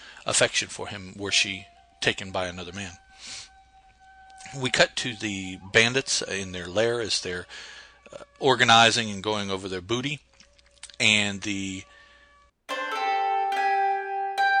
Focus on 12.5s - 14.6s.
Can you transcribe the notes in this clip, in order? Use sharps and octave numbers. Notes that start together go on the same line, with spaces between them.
D4 C5
G4 A4
G4 G#5
G5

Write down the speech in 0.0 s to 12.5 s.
affection for him were she taken by another man. We cut to the bandits in their lair as they're uh, organizing and going over their booty, and the